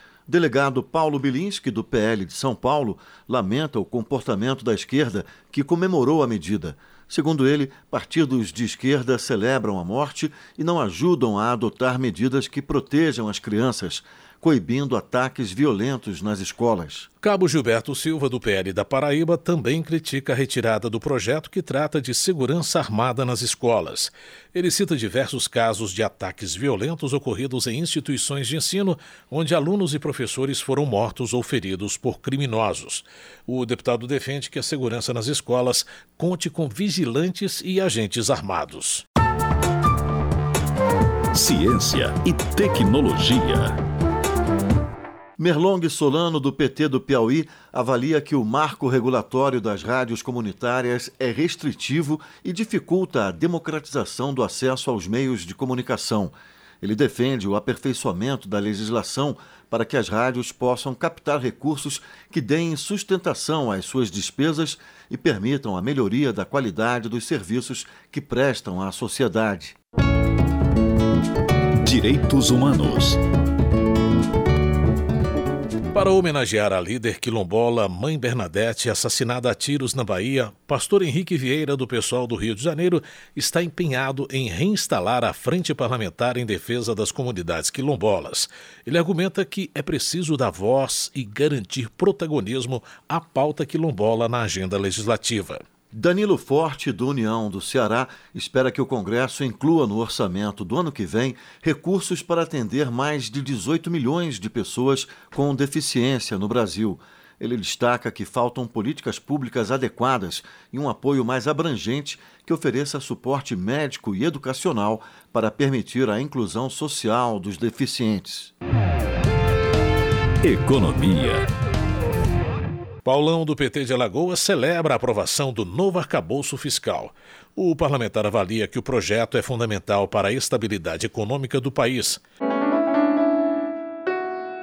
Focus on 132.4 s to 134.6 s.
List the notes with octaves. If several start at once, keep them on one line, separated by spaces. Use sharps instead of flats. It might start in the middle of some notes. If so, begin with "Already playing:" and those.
Already playing: G3 A3 B3 C#4
C#4
D4
E4
C#4
D4
E4
F#4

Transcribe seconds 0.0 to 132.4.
Delegado Paulo Bilinski, do PL de São Paulo, lamenta o comportamento da esquerda que comemorou a medida. Segundo ele, partidos de esquerda celebram a morte e não ajudam a adotar medidas que protejam as crianças, coibindo ataques violentos nas escolas. Cabo Gilberto Silva, do PL da Paraíba, também critica a retirada do projeto que trata de segurança armada nas escolas. Ele cita diversos casos de ataques violentos ocorridos em instituições de ensino, onde alunos e professores foram mortos ou feridos por criminosos. O deputado defende que a segurança nas escolas conte com vigilantes e agentes armados. Ciência e tecnologia. Merlong Solano, do PT do Piauí, avalia que o marco regulatório das rádios comunitárias é restritivo e dificulta a democratização do acesso aos meios de comunicação. Ele defende o aperfeiçoamento da legislação para que as rádios possam captar recursos que deem sustentação às suas despesas e permitam a melhoria da qualidade dos serviços que prestam à sociedade. Direitos Humanos. Para homenagear a líder quilombola Mãe Bernadette, assassinada a tiros na Bahia, pastor Henrique Vieira, do pessoal do Rio de Janeiro, está empenhado em reinstalar a Frente Parlamentar em defesa das comunidades quilombolas. Ele argumenta que é preciso dar voz e garantir protagonismo à pauta quilombola na agenda legislativa. Danilo Forte, do União do Ceará, espera que o Congresso inclua no orçamento do ano que vem recursos para atender mais de 18 milhões de pessoas com deficiência no Brasil. Ele destaca que faltam políticas públicas adequadas e um apoio mais abrangente que ofereça suporte médico e educacional para permitir a inclusão social dos deficientes. Economia. Paulão do PT de Alagoas celebra a aprovação do novo arcabouço fiscal. O parlamentar avalia que o projeto é fundamental para a estabilidade econômica do país.